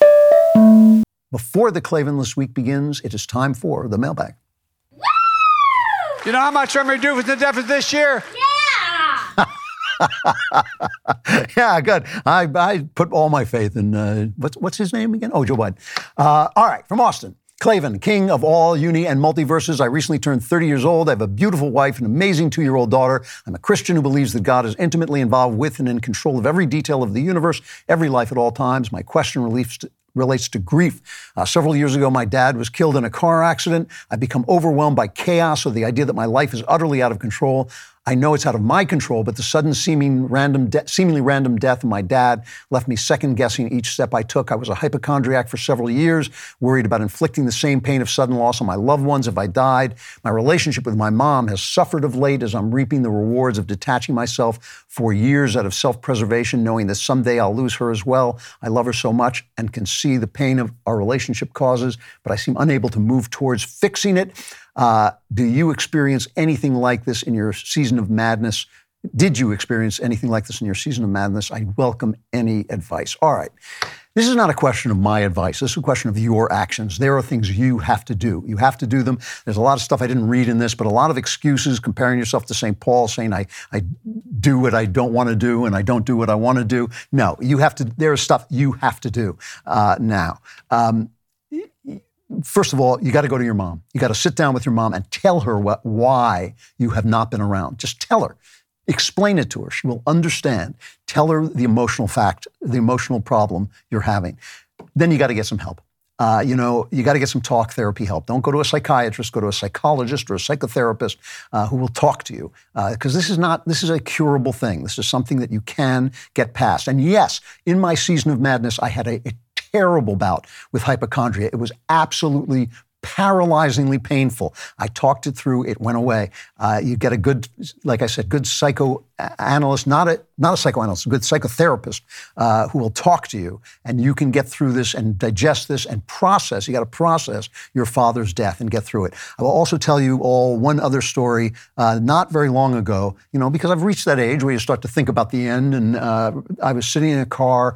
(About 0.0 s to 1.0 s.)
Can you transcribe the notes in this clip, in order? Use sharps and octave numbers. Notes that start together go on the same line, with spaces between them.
D5
E5
A3